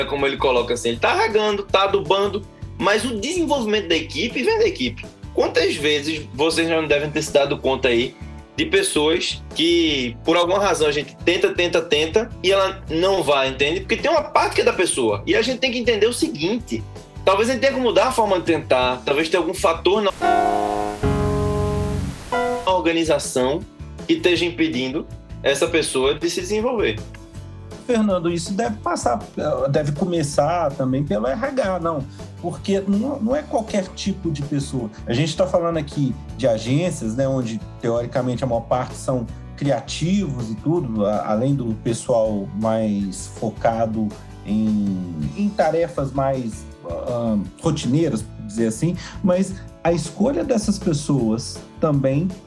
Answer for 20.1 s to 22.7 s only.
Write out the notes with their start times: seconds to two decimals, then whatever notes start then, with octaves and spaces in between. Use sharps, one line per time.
20.22 G#2 F4 F#4 F5
21.03 G1 C#2 F#2 C#3 G#3
22.32 B3 B4 F5